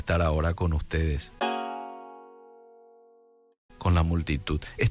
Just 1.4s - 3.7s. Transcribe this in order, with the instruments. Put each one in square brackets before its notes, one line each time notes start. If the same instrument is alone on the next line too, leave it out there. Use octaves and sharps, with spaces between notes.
[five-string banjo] A#3 C#4 F#4 G#4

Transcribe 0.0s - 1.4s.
estar ahora con ustedes,